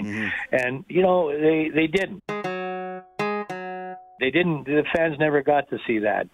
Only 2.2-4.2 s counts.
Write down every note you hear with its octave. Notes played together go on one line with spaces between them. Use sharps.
G#3
F#3
G#3
F#3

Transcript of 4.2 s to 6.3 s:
They didn't. The fans never got to see that.